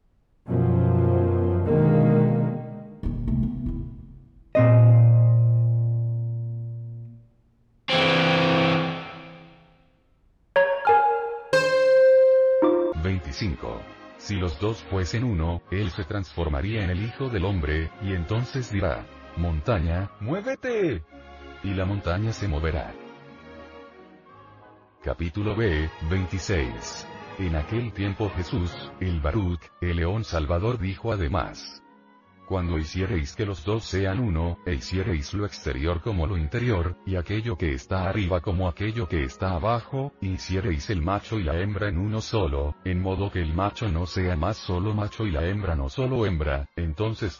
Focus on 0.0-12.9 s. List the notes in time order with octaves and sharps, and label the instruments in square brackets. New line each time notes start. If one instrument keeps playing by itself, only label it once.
[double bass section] F#2 B2 F3
B2 D3 D#3 G#3 A#3
[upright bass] D#1 D3
C2 A3
B3
D1 E4
[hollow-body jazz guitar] A#2 C4 D#5
[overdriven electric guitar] E3 C4
[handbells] C#5 A#5 G#6
A#4 G#5 F6
[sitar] C5
[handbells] D#4 F4 D6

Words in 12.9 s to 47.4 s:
25. Si los dos fuesen uno, él se transformaría en el Hijo del Hombre, y entonces dirá, Montaña, muévete. Y la montaña se moverá. Capítulo B, 26. En aquel tiempo Jesús, el Baruch, el león salvador dijo además. Cuando hiciereis que los dos sean uno, e hiciereis lo exterior como lo interior, y aquello que está arriba como aquello que está abajo, hiciereis el macho y la hembra en uno solo, en modo que el macho no sea más solo macho y la hembra no solo hembra, entonces